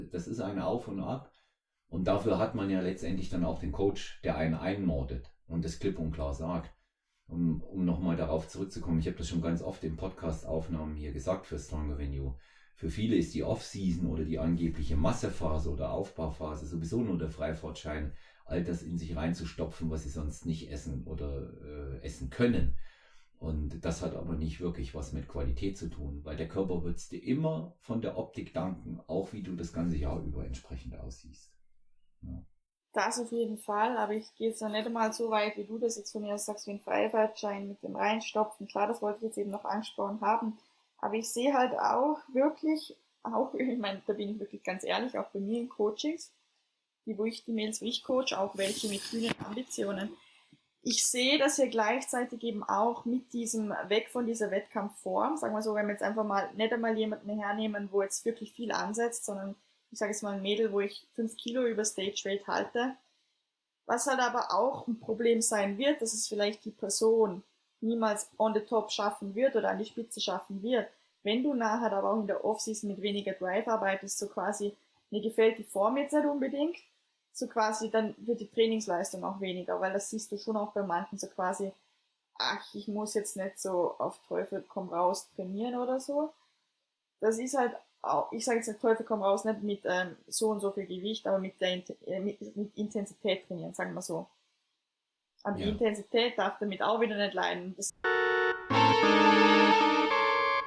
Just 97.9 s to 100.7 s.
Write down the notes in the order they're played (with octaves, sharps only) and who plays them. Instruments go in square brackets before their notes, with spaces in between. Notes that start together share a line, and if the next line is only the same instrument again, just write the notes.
[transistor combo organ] F#4 A4 A#4
[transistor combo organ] A2 C4 C#4 [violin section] A4 A#4
[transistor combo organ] G#3 D4 D#4
D4 D#4
C#5 C6 D6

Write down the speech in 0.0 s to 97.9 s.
Das ist ein Auf und Ab. Und dafür hat man ja letztendlich dann auch den Coach, der einen einmordet und das klipp und klar sagt. Um, um nochmal darauf zurückzukommen, ich habe das schon ganz oft in Podcast-Aufnahmen hier gesagt für Stronger Venue. Für viele ist die Off-Season oder die angebliche Massephase oder Aufbauphase sowieso nur der Freifahrtschein, all das in sich reinzustopfen, was sie sonst nicht essen oder äh, essen können. Und das hat aber nicht wirklich was mit Qualität zu tun, weil der Körper wird dir immer von der Optik danken, auch wie du das ganze Jahr über entsprechend aussiehst. Ja. Das auf jeden Fall, aber ich gehe jetzt noch nicht einmal so weit, wie du das jetzt von mir sagst, wie ein Freifahrtschein mit dem Reinstopfen. Klar, das wollte ich jetzt eben noch angesprochen haben. Aber ich sehe halt auch wirklich, auch, ich meine, da bin ich wirklich ganz ehrlich, auch bei mir in Coachings, die, wo ich die Mails, wo ich coach, auch welche mit vielen Ambitionen. Ich sehe dass wir gleichzeitig eben auch mit diesem, weg von dieser Wettkampfform, sagen wir so, wenn wir jetzt einfach mal, nicht einmal jemanden hernehmen, wo jetzt wirklich viel ansetzt, sondern ich sage jetzt mal ein Mädel, wo ich fünf Kilo über Stage Weight halte. Was halt aber auch ein Problem sein wird, dass es vielleicht die Person niemals on the top schaffen wird oder an die Spitze schaffen wird. Wenn du nachher aber auch in der Offseason mit weniger Drive arbeitest, so quasi, mir gefällt die Form jetzt nicht unbedingt, so quasi, dann wird die Trainingsleistung auch weniger, weil das siehst du schon auch bei manchen so quasi, ach, ich muss jetzt nicht so auf Teufel komm raus trainieren oder so. Das ist halt ich sage jetzt nicht Teufel komm raus, nicht mit ähm, so und so viel Gewicht, aber mit der äh, mit, mit Intensität trainieren, sagen wir so. Aber ja. die Intensität darf damit auch wieder nicht leiden. Das